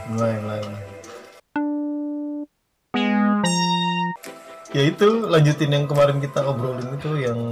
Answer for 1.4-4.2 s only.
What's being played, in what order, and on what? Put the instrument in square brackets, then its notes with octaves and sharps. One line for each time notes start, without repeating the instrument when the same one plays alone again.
[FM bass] D4
[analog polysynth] G#3 [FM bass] B3
[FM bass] F3 [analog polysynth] A#5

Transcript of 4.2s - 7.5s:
ya itu lanjutin yang kemarin kita obrolin itu yang